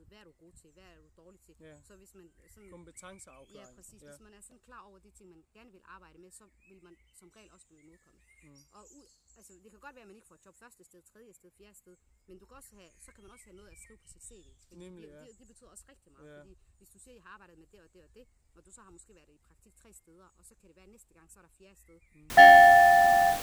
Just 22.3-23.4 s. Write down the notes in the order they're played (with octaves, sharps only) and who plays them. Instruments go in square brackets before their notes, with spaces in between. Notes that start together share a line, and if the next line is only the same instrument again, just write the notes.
[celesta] F5 G5 A6